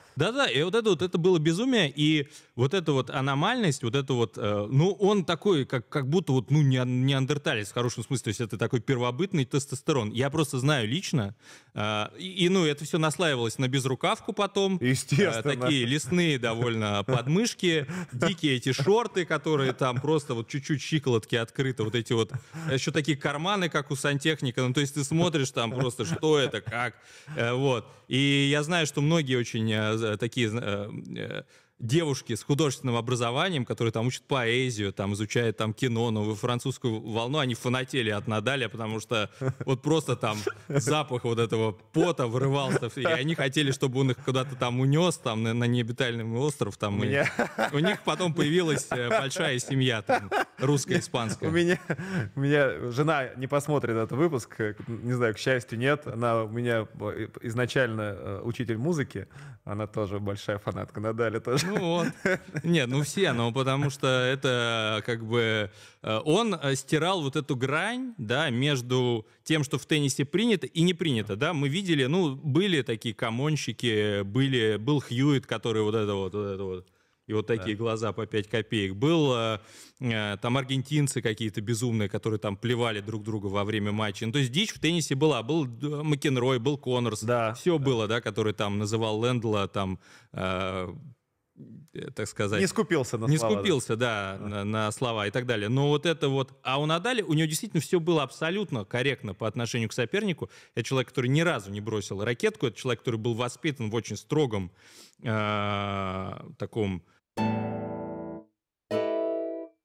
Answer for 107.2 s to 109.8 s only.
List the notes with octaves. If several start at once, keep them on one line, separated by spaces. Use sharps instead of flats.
E2 A2 G3 B3 A5
E4 G4 A4 B4 D#5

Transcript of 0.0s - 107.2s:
Да-да, и вот это вот, это было безумие, и вот эта вот аномальность, вот это вот, э, ну, он такой, как, как будто вот, ну, не, неандерталец в хорошем смысле, то есть это такой первобытный тестостерон. Я просто знаю лично, э, и, и, ну, это все наслаивалось на безрукавку потом. Естественно. Э, такие лесные довольно подмышки, дикие эти шорты, которые там просто вот чуть-чуть щиколотки открыты, вот эти вот, еще такие карманы, как у сантехника, ну, то есть ты смотришь там просто, что это, как, э, вот. И я знаю, что многие очень э, такие э, девушки с художественным образованием, которые там учат поэзию, там изучают там кино, новую французскую волну, они фанатели от Надаля, потому что вот просто там запах вот этого пота вырывался, и они хотели, чтобы он их куда-то там унес, там на, на необитаемый остров, там, у, и меня... у них потом появилась э, большая семья, там, русская, испанская. У меня, у меня жена не посмотрит этот выпуск, не знаю, к счастью, нет, она у меня изначально э, учитель музыки, она тоже большая фанатка Надаля тоже. Ну вот. Нет, ну все, ну потому что это как бы... Э, он э, стирал вот эту грань, да, между тем, что в теннисе принято и не принято, да. Мы видели, ну, были такие комонщики, были, был Хьюит, который вот это вот, вот это вот и вот такие да. глаза по 5 копеек. Был э, э, там аргентинцы какие-то безумные, которые там плевали друг друга во время матча. Ну, то есть дичь в теннисе была. Был Макенрой, был Коннорс. Да. Все да. было, да, который там называл Лэндла там Э, так сказать... Не скупился на не слова. Не скупился, да, да на, на слова и так далее. Но вот это вот... А у Надали, у него действительно все было абсолютно корректно по отношению к сопернику. Это человек, который ни разу не бросил ракетку, это человек, который был воспитан в очень строгом э, таком